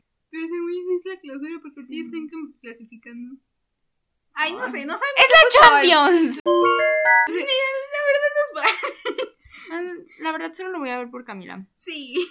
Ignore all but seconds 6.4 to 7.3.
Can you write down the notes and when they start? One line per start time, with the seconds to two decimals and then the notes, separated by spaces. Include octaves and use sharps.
6.46 F4 D5 C6 G7
6.62 A#4 C#6 F6 C#7 F7
6.78 D#5 G#6 A6 C7
7.05 F#5 A#5 F#6 G#6 B6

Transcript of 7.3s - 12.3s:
Sí, la verdad nos va. La verdad solo lo voy a ver por Camila. Sí.